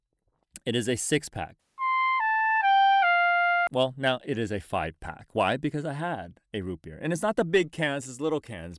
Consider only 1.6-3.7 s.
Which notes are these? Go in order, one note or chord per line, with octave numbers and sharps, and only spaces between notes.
C6
A5
G5
F5